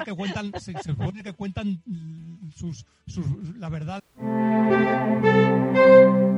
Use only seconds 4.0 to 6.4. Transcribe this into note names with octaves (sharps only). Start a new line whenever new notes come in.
C3 A3
G4
C3 G3 A4
C5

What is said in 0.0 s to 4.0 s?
que cuentan, se, supone que cuentan sus, la verdad